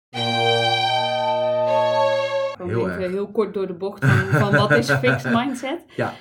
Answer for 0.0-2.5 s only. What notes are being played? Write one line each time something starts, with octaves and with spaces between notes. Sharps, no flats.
A#2 G5
A#2 D#5 A5
C#5